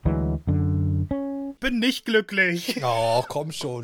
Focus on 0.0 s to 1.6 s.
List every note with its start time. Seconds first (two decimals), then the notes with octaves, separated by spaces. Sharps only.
0.05 D2 E3 F#3 G#3
0.47 F#2 D3
1.11 C#4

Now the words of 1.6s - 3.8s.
bin nicht glücklich. Oh, komm schon,